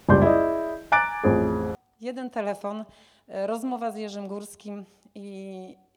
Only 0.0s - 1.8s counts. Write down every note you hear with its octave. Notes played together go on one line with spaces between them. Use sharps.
F#1 C#2 G3 D5 C6 G6
E4 G#4 D5 D#5
G#5 A#5 D6 F#6 A6 D7
A1 F2 G#4